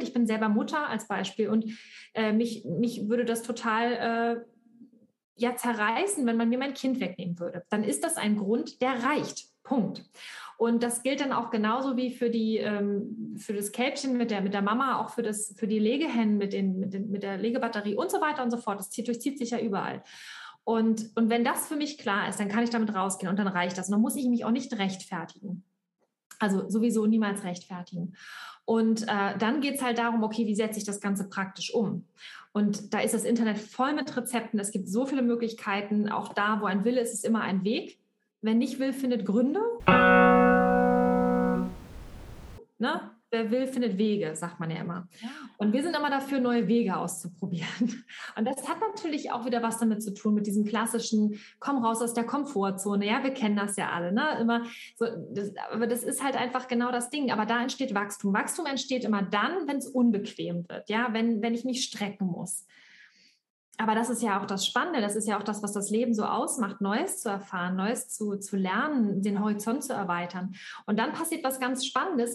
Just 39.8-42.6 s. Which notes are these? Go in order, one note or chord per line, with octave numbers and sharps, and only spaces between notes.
F#3 B3